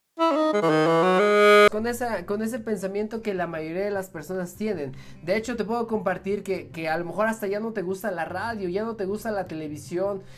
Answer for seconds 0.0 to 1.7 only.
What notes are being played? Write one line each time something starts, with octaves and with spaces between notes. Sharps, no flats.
E4
C#4
D#4
G#3
E3
D#3
E3
F#3
G#3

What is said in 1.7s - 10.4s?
con, esa, con ese pensamiento que la mayoría de las personas tienen. De hecho, te puedo compartir que, que a lo mejor hasta ya no te gusta la radio, ya no te gusta la televisión.